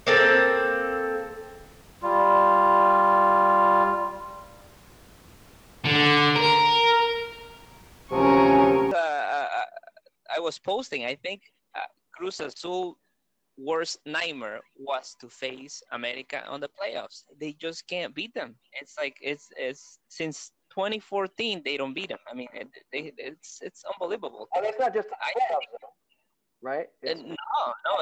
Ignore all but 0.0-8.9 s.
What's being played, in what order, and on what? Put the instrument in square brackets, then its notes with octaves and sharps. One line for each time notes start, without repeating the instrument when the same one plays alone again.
[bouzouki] A#3 C4 A4
[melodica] G3 F4
[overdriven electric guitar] D3
A#4
[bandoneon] D2 F3 F#3 [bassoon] C3 [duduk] C#4 [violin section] A#4 G#5 C#6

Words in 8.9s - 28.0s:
uh, uh I was posting, I think uh, Cruz Azul worst nightmare was to face America on the playoffs. They just can't beat them. It's like it's it's since 2014 they don't beat them. I mean, it, they, it's it's unbelievable. And it's not just I- playoffs, though, right? It's, no, no,